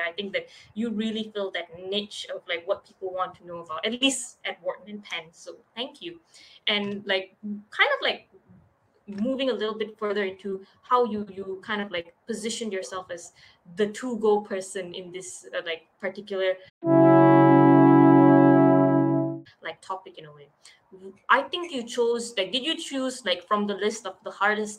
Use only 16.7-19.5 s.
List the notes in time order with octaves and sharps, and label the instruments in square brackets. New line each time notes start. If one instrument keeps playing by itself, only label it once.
[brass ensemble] C#3 F#3 C#4 E4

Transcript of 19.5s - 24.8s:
like topic in a way i think you chose like did you choose like from the list of the hardest